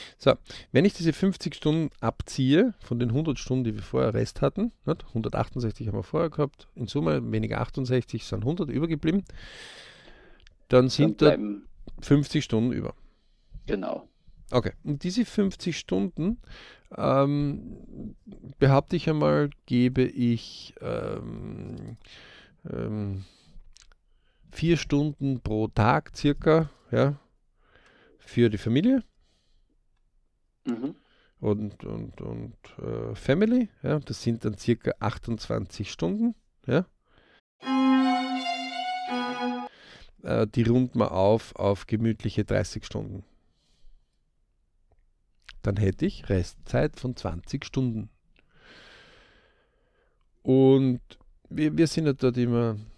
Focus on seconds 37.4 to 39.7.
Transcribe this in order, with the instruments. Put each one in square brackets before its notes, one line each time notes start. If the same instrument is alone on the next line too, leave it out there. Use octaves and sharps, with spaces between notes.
[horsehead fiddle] C4 [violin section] G#5
[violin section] F#5
F5
F#5
[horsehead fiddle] B3 [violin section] G#5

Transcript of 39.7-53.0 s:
Äh, die runden wir auf auf gemütliche 30 Stunden dann hätte ich Restzeit von 20 Stunden. Und wir, wir sind ja dort immer,